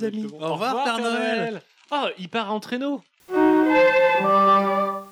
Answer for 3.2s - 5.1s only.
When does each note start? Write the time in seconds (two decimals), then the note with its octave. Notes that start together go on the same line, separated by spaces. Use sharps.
3.30 D#4 F#4
3.66 C5 A5
4.18 G3 D5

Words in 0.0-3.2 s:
amis. Au revoir, Père Noël. Ah, il part en traîneau.